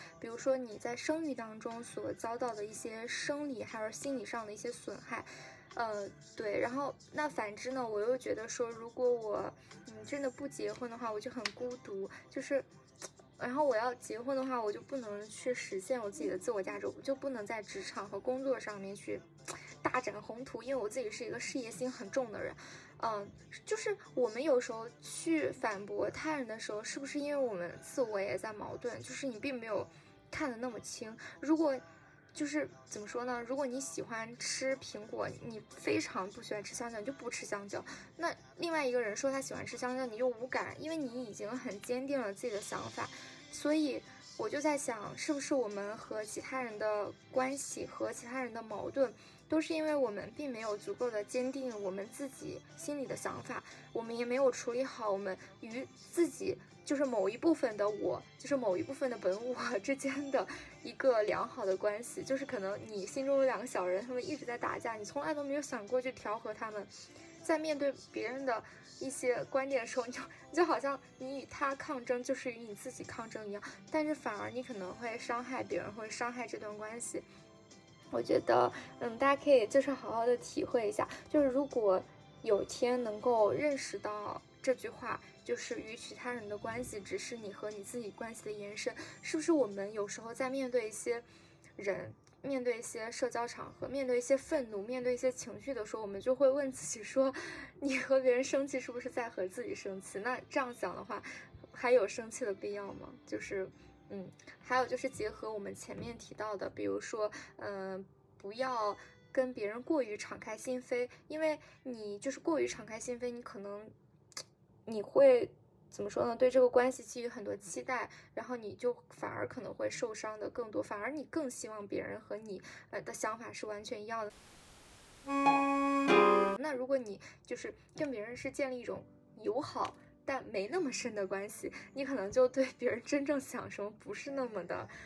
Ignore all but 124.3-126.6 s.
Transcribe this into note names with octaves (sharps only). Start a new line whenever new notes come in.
C#4
G#5
G3 C4 F4 G#4